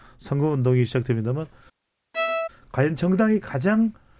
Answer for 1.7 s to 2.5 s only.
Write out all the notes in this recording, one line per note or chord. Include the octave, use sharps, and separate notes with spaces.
E5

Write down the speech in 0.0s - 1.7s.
선거 운동이 시작됩니다만